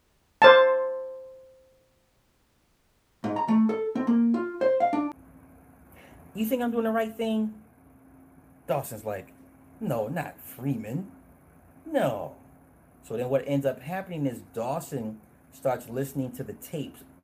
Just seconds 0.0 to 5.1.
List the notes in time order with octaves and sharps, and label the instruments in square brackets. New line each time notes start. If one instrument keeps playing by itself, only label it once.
[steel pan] C5 A5
[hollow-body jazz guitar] G#2
A#5
A3
A4
C4
A#3
F4
C5
F5
D4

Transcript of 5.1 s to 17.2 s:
You think I'm doing the right thing? Dawson's like, no, not Freeman. No. So then what ends up happening is Dawson starts listening to the tapes,